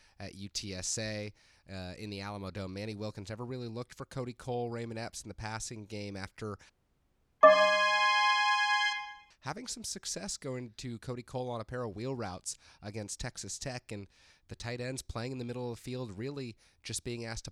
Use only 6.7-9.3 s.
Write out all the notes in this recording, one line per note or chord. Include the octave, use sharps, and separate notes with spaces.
D#5 G#5 C6 D6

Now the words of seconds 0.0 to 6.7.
at UTSA uh, in the Alamodome. Manny Wilkins never really looked for Kody Kohl, Raymond Epps in the passing game after